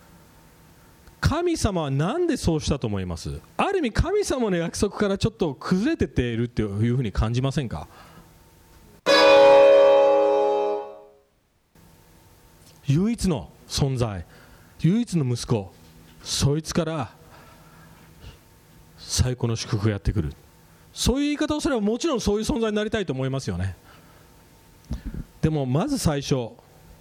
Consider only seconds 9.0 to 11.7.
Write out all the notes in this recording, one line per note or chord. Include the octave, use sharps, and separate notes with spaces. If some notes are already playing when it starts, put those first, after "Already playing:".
G#2 B4 C#5